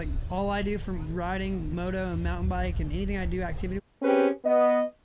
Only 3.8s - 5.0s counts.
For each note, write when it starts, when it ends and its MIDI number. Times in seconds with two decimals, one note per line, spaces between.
4.02 4.28 60
4.02 4.28 61
4.02 4.28 67
4.02 4.28 68
4.02 4.28 71
4.44 4.80 59
4.44 4.80 75